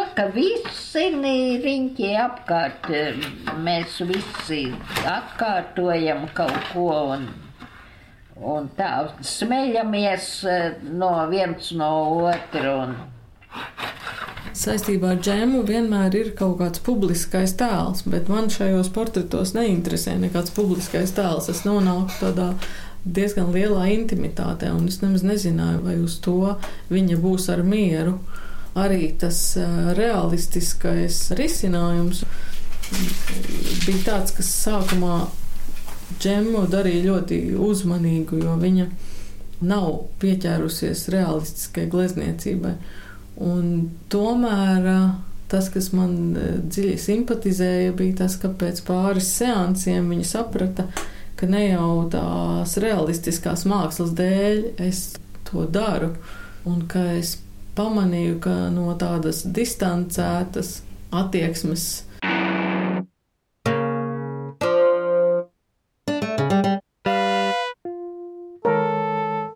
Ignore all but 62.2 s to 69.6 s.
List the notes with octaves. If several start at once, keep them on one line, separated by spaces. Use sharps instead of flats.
F#2 E3
C#3 A#3
F3 D4
D4
A3
C#3
G3
G3
G3 B4 F5
F4
D#3 G#3 A4 A#4 C#5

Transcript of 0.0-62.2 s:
ka visi riņķi apkārt, eh, mēs visi atkārtojam kaut ko un, un tā smeļamies eh, no viens no otru. Un, saistībā ar džēmu vienmēr ir kaut kāds publiskais tēls, bet man šajos portretos neinteresē nekāds publiskais tēls. Es nonāku tādā diezgan lielā intimitātē, un es nemaz nezināju, vai uz to viņa būs ar mieru. Arī tas realistiskais risinājums bija tāds, kas sākumā džemu darīja ļoti uzmanīgu, jo viņa nav pieķērusies realistiskai glezniecībai. Un tomēr tas, kas man dziļi simpatizēja, bija tas, ka pēc pāris seansiem viņa saprata, ka ne jau tās realistiskās mākslas dēļ es to daru, un ka es pamanīju, ka no tādas distancētas attieksmes